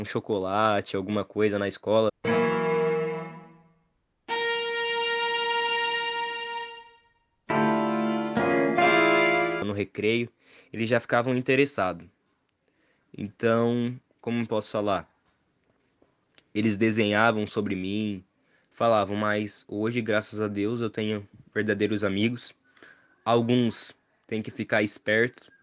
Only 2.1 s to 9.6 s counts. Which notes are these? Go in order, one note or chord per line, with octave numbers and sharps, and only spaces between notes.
E3 F#3 A#3 A#4 B4 G#6
A#4 A#5
D3 A3 E4 F4 G4 A4
E3 A#3 C#4 F4 G#4
E4 F4 G4 G#4 D5 E5 F5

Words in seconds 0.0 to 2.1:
chocolate, alguma coisa na escola,